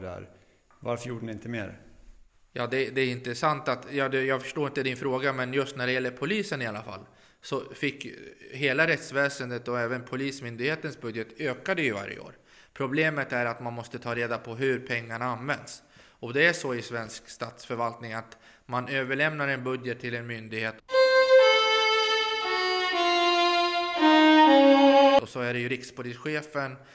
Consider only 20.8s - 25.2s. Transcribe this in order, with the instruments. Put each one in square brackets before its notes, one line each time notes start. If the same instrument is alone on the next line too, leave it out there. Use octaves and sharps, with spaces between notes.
[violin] C5
A4
F#4
F4
D#4
C#4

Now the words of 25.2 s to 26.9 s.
och så är det ju rikspolischefen